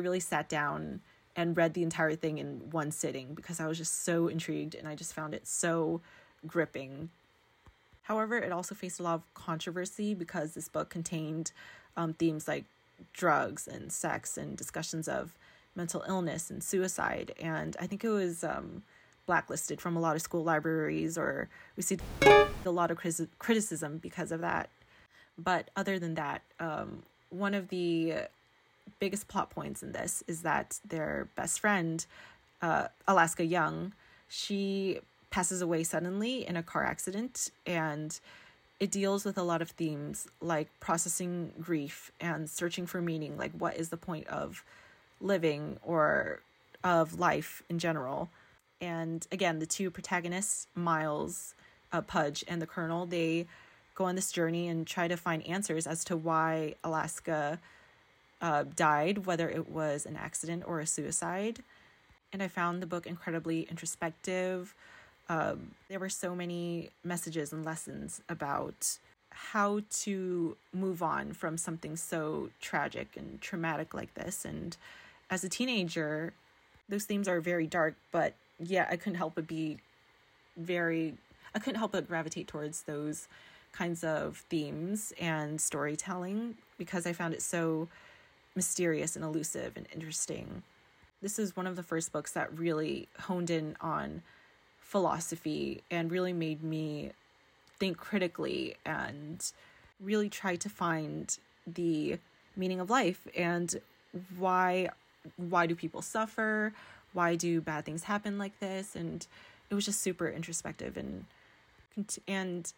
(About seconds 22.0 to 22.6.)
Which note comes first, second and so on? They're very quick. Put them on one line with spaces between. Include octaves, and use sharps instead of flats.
C#5 G#4 D5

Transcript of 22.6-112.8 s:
a lot of criticism because of that. But other than that, um, one of the biggest plot points in this is that their best friend, uh, Alaska Young, she passes away suddenly in a car accident and it deals with a lot of themes like processing grief and searching for meaning like what is the point of living or of life in general and again the two protagonists miles uh, pudge and the colonel they go on this journey and try to find answers as to why alaska uh, died, whether it was an accident or a suicide. And I found the book incredibly introspective. Um, there were so many messages and lessons about how to move on from something so tragic and traumatic like this. And as a teenager, those themes are very dark, but yeah, I couldn't help but be very, I couldn't help but gravitate towards those kinds of themes and storytelling because I found it so mysterious and elusive and interesting. This is one of the first books that really honed in on philosophy and really made me think critically and really try to find the meaning of life and why why do people suffer why do bad things happen like this and it was just super introspective and and